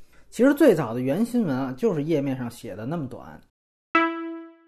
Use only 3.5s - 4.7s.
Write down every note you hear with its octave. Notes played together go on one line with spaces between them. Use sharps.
E4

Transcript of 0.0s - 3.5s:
其实最早的原新闻啊，就是页面上写的那么短。